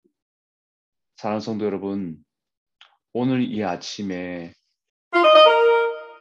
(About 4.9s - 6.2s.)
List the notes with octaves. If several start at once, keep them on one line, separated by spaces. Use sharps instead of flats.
F4
D#5
D#5
A#4